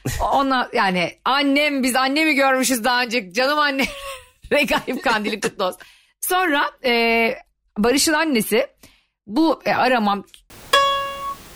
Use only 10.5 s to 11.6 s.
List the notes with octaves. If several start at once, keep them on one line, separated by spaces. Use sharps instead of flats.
C#5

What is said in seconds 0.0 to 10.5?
Ona yani annem biz annemi görmüşüz daha önce canım anne regaib kandili kutlu olsun. Sonra e, Barış'ın annesi bu e, aramam